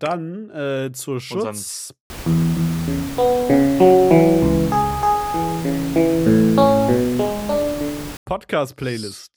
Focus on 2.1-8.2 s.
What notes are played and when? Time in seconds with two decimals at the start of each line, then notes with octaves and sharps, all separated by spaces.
2.26 E2
2.57 E2
2.87 C#3
3.18 B3
3.50 C#3
3.80 F#3
4.11 E3
4.42 C#2
4.72 G#4
5.03 G#4
5.34 E3
5.65 C#3
5.96 E3
6.26 A2
6.58 C#4
6.88 B2
7.19 G#3
7.49 D4
7.81 D3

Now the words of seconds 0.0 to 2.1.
dann äh, zur Schutz.